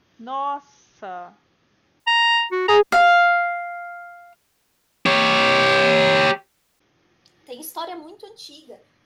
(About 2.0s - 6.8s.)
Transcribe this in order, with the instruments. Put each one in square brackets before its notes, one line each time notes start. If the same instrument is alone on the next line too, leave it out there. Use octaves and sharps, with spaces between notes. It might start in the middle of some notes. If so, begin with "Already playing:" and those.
[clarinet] A#5
F#4
[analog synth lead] G#4 [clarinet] A#5
[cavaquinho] F5
[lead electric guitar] G4 C#5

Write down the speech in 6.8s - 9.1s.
Tem história muito antiga.